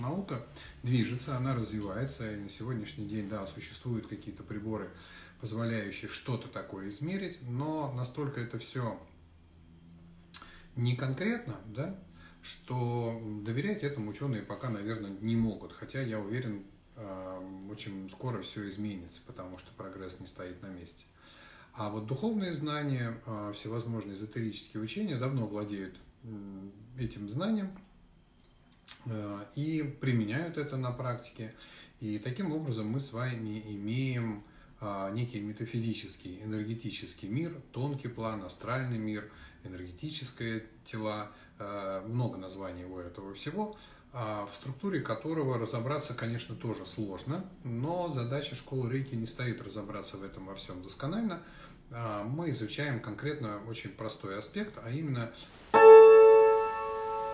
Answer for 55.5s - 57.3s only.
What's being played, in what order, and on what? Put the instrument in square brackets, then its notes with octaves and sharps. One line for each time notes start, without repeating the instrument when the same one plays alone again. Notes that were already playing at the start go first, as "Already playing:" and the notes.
[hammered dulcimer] A4 C#5 A5